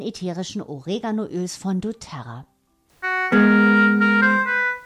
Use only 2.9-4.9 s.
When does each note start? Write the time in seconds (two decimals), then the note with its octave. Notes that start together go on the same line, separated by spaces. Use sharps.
3.03 F#4
3.32 G#3 B3 A#4
4.01 A#4
4.22 C5
4.47 B4